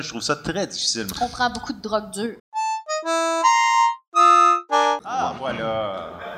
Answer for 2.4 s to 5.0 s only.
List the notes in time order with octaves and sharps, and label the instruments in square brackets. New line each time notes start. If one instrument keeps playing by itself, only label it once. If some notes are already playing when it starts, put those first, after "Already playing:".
[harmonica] A5
D#5
E4
A#5 C6
F4 D#6 E6
D4 A#4 G#5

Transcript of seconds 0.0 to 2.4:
Je trouve ça très difficile. On prend beaucoup de drogue dure.